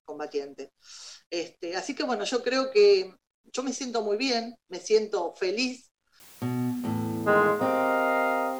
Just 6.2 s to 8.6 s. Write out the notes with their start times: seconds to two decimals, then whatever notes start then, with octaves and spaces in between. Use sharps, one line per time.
6.42 B2
6.84 E2 A2
7.26 D#3 G#3 F4
7.61 C4 G4 A#4 D#5 F5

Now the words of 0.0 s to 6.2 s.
combatientes. Este, así que bueno, yo creo que yo me siento muy bien, me siento feliz,